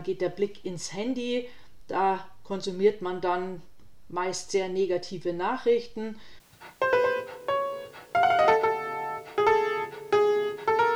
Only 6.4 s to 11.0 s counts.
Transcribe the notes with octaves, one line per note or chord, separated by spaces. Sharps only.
C5
B4
C5
C#5
F5
F#5
F5
D#5
A4
A4
G#4
A4
G#4
A4
A#4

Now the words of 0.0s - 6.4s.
geht der Blick ins Handy, da konsumiert man dann meist sehr negative Nachrichten,